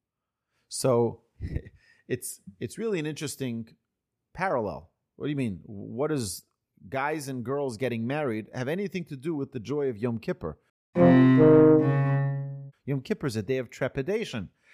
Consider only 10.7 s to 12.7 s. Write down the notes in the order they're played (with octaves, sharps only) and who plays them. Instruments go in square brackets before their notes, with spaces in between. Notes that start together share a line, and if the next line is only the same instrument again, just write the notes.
[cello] C3 [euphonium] F3
[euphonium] D#3
[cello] C#3